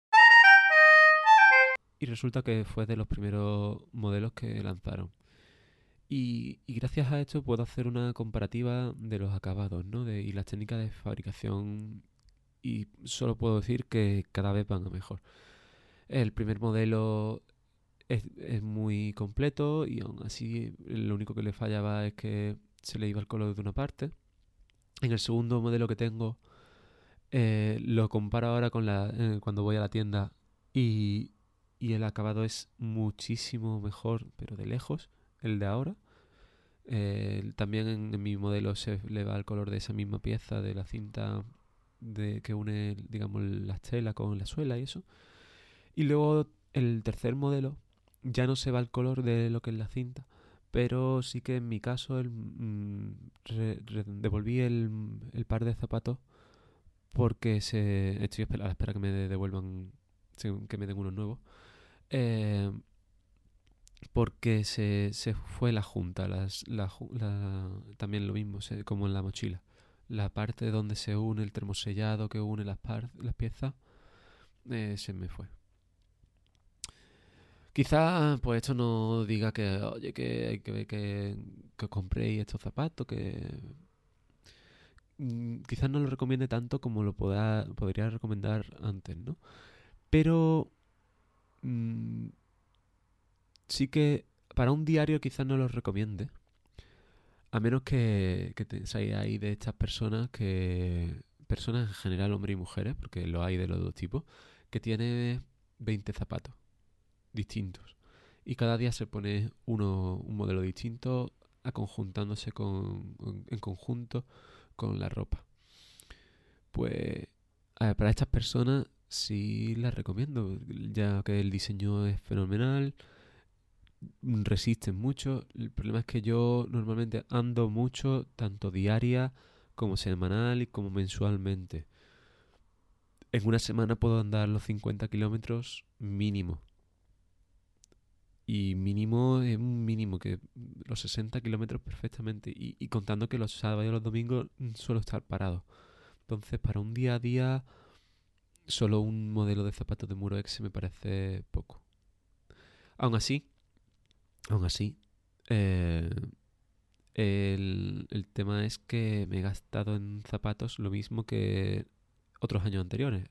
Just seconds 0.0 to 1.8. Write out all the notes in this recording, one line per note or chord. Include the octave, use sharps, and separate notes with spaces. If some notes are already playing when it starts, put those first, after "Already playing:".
A5
A#5
A#5
G5
D#5
A5
G5
C5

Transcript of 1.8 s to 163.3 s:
y resulta que fue de los primeros modelos que lanzaron. Y, gracias a esto puedo hacer una comparativa de los acabados ¿no? de, y las técnicas de fabricación y solo puedo decir que cada vez van a mejor. El primer modelo es, muy completo y aún así lo único que le fallaba es que se le iba el color de una parte. En el segundo modelo que tengo eh, lo comparo ahora con la eh, cuando voy a la tienda y, y el acabado es muchísimo mejor, pero de lejos el de ahora. Eh, también en, mi modelo se le va el color de esa misma pieza de la cinta de, que une, digamos, la estela con la suela y eso. Y luego el tercer modelo ya no se va el color de lo que es la cinta, pero sí que en mi caso el, mm, devolví el, el, par de zapatos porque se estoy a la espera que me devuelvan, que me den unos nuevos. Eh, porque se, se fue la junta, las, la, también lo mismo, como en la mochila. La parte donde se une el termosellado que une las, las piezas eh, se me fue. Quizás, pues esto no diga que, oye, que que que, que compréis estos zapatos, que... Mm, quizás no lo recomiende tanto como lo podría recomendar antes, ¿no? Pero... Mm, sí que para un diario quizás no lo recomiende. A menos que, que te, ahí de estas personas que... Personas en general, hombres y mujeres, porque lo hay de los dos tipos, que tiene 20 zapatos distintos. Y cada día se pone uno, un modelo distinto, aconjuntándose con, en conjunto con la ropa. Pues para estas personas sí las recomiendo, ya que el diseño es fenomenal, resisten mucho. El problema es que yo normalmente ando mucho, tanto diaria como semanal y como mensualmente. En una semana puedo andar los 50 kilómetros mínimo. Y mínimo es un mínimo, que los 60 kilómetros perfectamente. Y, contando que los sábados y los domingos suelo estar parado. Entonces, para un día a día, solo un modelo de zapatos de Muro X me parece poco. Aún así, aún así, eh, el, el tema es que me he gastado en zapatos lo mismo que otros años anteriores.